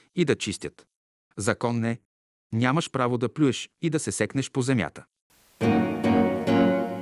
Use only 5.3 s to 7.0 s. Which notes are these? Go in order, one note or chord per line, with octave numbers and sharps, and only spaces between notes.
F#2 D#3 A#3 D#4 F#4
F#2 D#3 A#3 D#4 F#4
F#3 A#3 C#4 F4